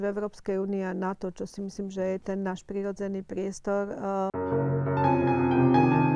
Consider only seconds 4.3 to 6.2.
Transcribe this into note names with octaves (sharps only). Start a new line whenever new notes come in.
F#2
F#1
F#1
F#2
A5
F2 G#5
C3
G#5
F2
C3 G5
D#3 G#5
D#3 A5